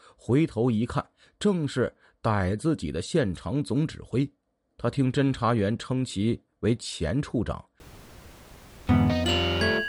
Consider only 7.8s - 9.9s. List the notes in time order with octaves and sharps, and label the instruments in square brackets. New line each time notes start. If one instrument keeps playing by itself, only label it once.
[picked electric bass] F2 D3 E3 [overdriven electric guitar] G#2 [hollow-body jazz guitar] B3
[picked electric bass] F2 [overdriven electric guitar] D#4
[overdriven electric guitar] G3 F4 [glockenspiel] F7 F#7
[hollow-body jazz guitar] A3 [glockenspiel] G#6